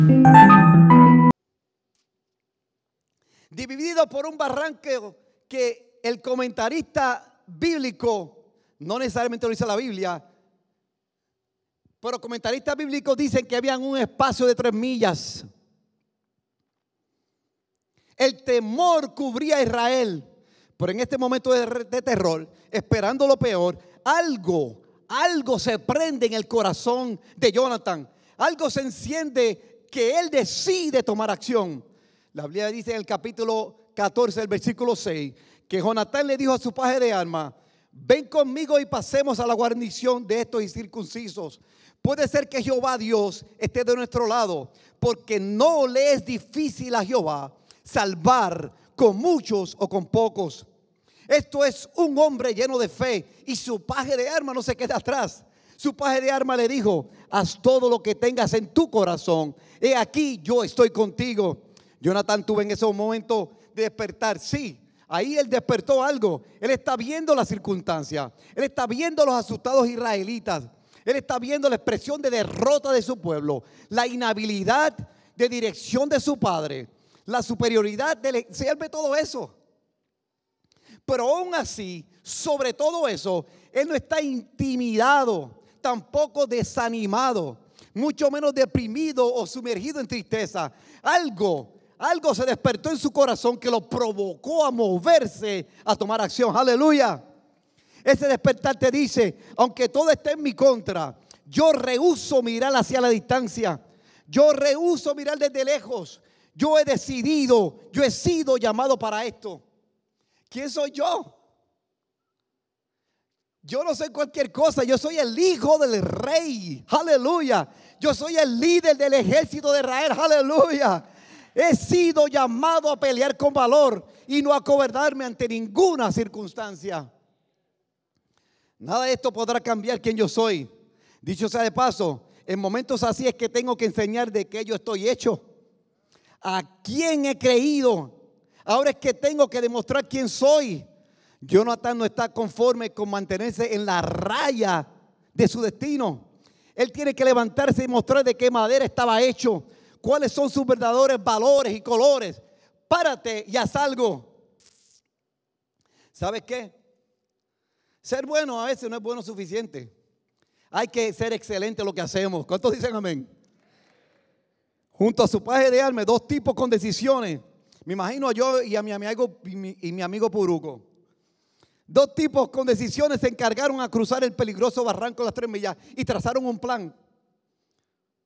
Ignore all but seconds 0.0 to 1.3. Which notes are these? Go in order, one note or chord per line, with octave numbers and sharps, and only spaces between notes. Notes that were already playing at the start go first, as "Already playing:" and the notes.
Already playing: D#3
C4
D#3 G5
A5
G3
D#6
E3
E3
B3 B5
B3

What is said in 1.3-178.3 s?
Divididos por un barranco que el comentarista bíblico, no necesariamente lo dice la Biblia, pero comentaristas bíblicos dicen que había un espacio de tres millas. El temor cubría a Israel. Pero en este momento de, terror, esperando lo peor, algo, algo se prende en el corazón de Jonathan. Algo se enciende que él decide tomar acción. La Biblia dice en el capítulo 14, el versículo 6, que Jonatán le dijo a su paje de armas, ven conmigo y pasemos a la guarnición de estos incircuncisos. Puede ser que Jehová Dios esté de nuestro lado, porque no le es difícil a Jehová salvar con muchos o con pocos. Esto es un hombre lleno de fe y su paje de armas no se queda atrás. Su paje de armas le dijo, haz todo lo que tengas en tu corazón. He aquí, yo estoy contigo. Jonathan tuvo en ese momento de despertar, sí, Ahí él despertó algo. Él está viendo la circunstancia. Él está viendo los asustados israelitas. Él está viendo la expresión de derrota de su pueblo. La inhabilidad de dirección de su padre. La superioridad del... Se él ve todo eso. Pero aún así, sobre todo eso, él no está intimidado, tampoco desanimado, mucho menos deprimido o sumergido en tristeza. Algo algo se despertó en su corazón que lo provocó a moverse, a tomar acción. Aleluya. Ese despertar te dice, aunque todo esté en mi contra, yo rehuso mirar hacia la distancia. Yo rehuso mirar desde lejos. Yo he decidido, yo he sido llamado para esto. ¿Quién soy yo? Yo no soy cualquier cosa, yo soy el hijo del rey. Aleluya. Yo soy el líder del ejército de Israel. Aleluya. He sido llamado a pelear con valor y no a cobardarme ante ninguna circunstancia. Nada de esto podrá cambiar quién yo soy. Dicho sea de paso, en momentos así es que tengo que enseñar de qué yo estoy hecho. A quién he creído. Ahora es que tengo que demostrar quién soy. Jonathan no está conforme con mantenerse en la raya de su destino. Él tiene que levantarse y mostrar de qué madera estaba hecho cuáles son sus verdaderos valores y colores. Párate y haz algo. ¿Sabes qué? Ser bueno a veces no es bueno suficiente. Hay que ser excelente en lo que hacemos. ¿Cuántos dicen amén? Junto a su paje de alma, dos tipos con decisiones. Me imagino a yo y a mi amigo, y mi, amigo Puruco. Dos tipos con decisiones se encargaron a cruzar el peligroso barranco de las tres millas y trazaron un plan.